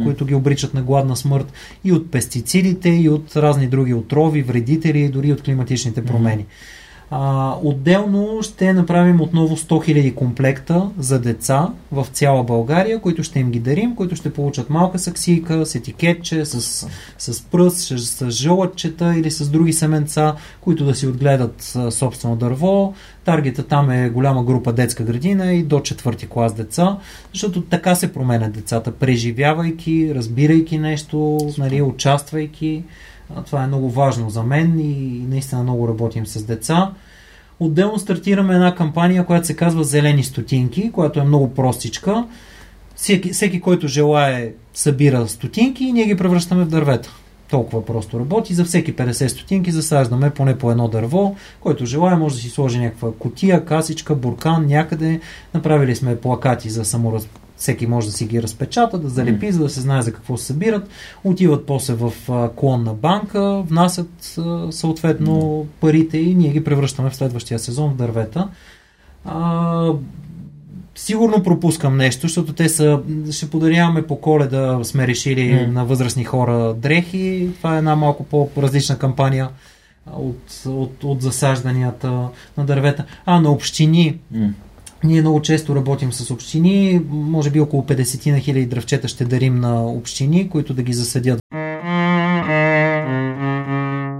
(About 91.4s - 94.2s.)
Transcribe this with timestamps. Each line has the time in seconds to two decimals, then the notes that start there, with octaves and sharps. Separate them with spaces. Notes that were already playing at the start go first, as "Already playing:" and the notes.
91.53 D#3
91.84 F3
92.46 D#3
93.07 C3
93.39 C#3
93.69 C#3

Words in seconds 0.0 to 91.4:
които ги обричат на гладна смърт, и от пестицидите, и от разни други отрови, вредители, и дори от климатичните промени. Mm. А, отделно ще направим отново 100 000 комплекта за деца в цяла България, които ще им ги дарим, които ще получат малка саксийка с етикетче, с, с пръст, с, с жълъчета или с други семенца, които да си отгледат собствено дърво. Таргета там е голяма група детска градина и до четвърти клас деца, защото така се променят децата, преживявайки, разбирайки нещо, нали, участвайки. Това е много важно за мен и наистина много работим с деца. Отделно стартираме една кампания, която се казва Зелени стотинки, която е много простичка. Всеки, всеки който желае, събира стотинки и ние ги превръщаме в дървета. Толкова просто работи. За всеки 50 стотинки засаждаме поне по едно дърво. Който желая може да си сложи някаква котия, касичка, буркан някъде. Направили сме плакати за самораз всеки може да си ги разпечата, да залепи, за да се знае за какво се събират. Отиват после в клонна банка, внасят съответно парите и ние ги превръщаме в следващия сезон в дървета. А, Сигурно пропускам нещо, защото те са, ще подаряваме по коледа, сме решили Mm. на възрастни хора дрехи. Това е една малко по-различна кампания от, от, от засажданията на дървета. А, на общини. М. Ние много често работим с общини. Може би около 50 на хиляди дръвчета ще дарим на общини, които да ги засадят